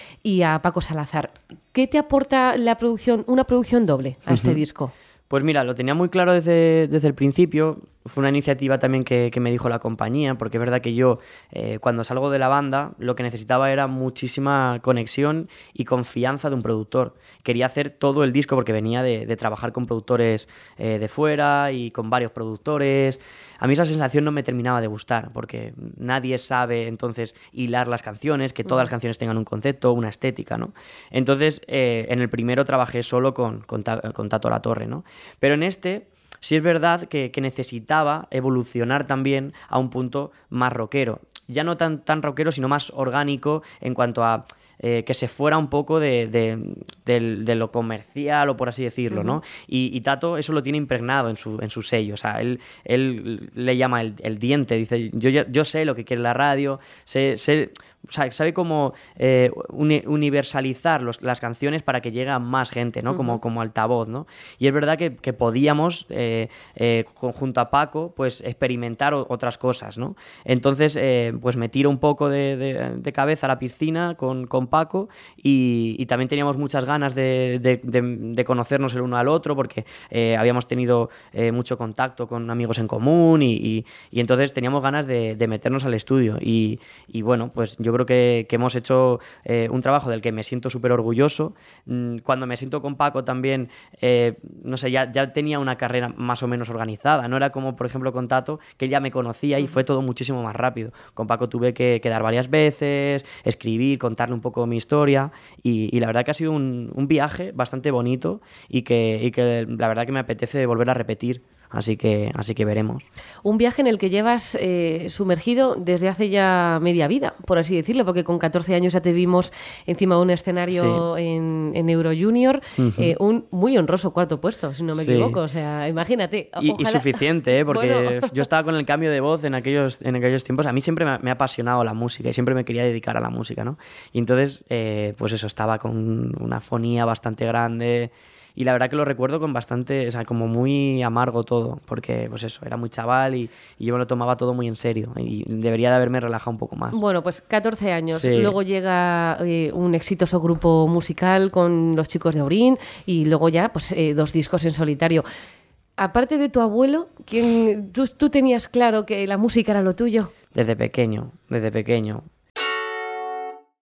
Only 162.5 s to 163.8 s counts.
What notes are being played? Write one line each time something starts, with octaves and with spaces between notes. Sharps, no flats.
C#4 F#4 A4